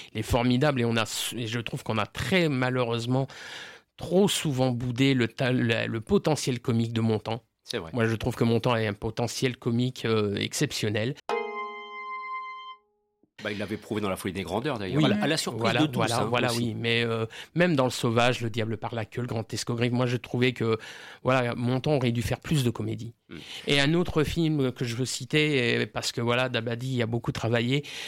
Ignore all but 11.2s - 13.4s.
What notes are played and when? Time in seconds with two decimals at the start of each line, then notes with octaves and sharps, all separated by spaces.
11.29 A3 A#3 G#4 C6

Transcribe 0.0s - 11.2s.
il est formidable et on a, et je trouve qu'on a très malheureusement trop souvent boudé le, le, le potentiel comique de Montand. C'est vrai. Moi, je trouve que Montand a un potentiel comique euh, exceptionnel.